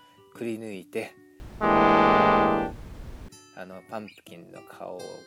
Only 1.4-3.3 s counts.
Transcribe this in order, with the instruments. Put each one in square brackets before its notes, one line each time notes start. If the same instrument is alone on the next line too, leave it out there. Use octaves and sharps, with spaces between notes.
[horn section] A2 E3 G#3 A#3 D4 G4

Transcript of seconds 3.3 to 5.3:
あのパンプキンの顔をこ